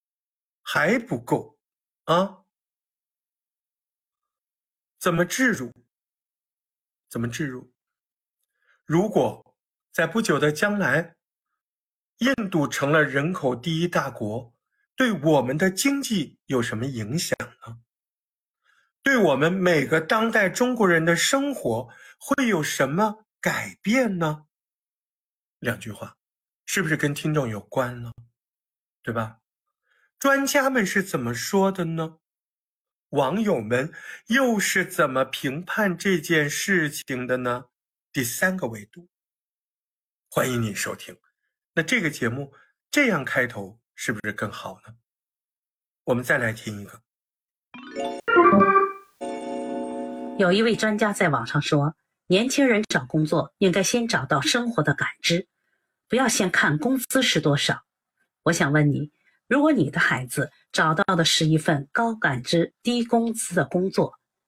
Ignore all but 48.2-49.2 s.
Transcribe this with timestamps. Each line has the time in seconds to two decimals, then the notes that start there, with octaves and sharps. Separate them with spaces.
48.28 A#4
48.36 F4
48.44 G4
48.52 G3
48.60 G4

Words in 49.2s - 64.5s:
有一位专家在网上说，年轻人找工作应该先找到生活的感知，不要先看工资是多少。我想问你。如果你的孩子找到的是一份高感知、低工资的工作，